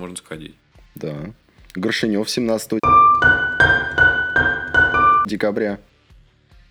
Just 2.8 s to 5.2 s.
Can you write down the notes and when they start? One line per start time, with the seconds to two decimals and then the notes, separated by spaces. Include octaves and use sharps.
2.83 D6
3.22 F#6
3.60 G6
3.98 F#6
4.36 G6
4.74 F#6
4.94 D6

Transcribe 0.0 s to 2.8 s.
можно сходить. Да. Горшенёв 17